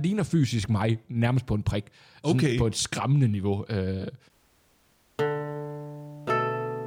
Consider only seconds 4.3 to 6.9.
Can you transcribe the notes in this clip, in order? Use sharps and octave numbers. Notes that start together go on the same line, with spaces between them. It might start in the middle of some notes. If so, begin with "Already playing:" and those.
D3
B2 A3 A4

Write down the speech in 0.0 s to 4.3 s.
ligner fysisk mig, nærmest på en prik. Sådan Okay. På et skræmmende niveau. Øh,